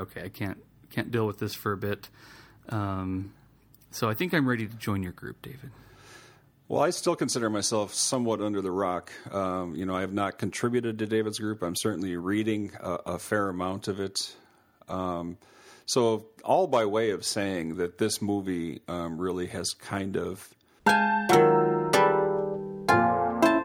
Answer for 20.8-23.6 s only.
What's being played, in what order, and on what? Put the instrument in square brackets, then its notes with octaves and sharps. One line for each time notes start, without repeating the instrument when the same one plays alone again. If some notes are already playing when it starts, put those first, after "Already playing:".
[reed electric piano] G#3 [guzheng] F5 G#5 [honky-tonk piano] A5 G6
[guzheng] D#3 F#3 [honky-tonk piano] F4 A#5 E6
[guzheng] G3 A4 B4 [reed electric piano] G#4 D5
[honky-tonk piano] F2 A#2 [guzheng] F4 [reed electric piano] F5 G#5
[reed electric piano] C#4 E4 [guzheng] C5 A5